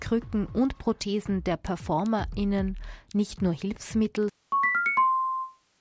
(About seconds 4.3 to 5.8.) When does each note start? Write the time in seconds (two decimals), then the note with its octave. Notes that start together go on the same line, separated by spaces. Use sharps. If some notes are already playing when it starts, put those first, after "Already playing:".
4.52 C#6
4.63 B6
4.75 F6
4.86 C#7
4.97 C6